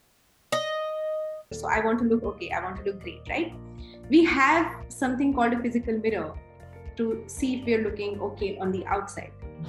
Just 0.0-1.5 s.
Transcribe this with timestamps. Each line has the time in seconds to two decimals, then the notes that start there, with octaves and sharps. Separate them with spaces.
0.52 D#5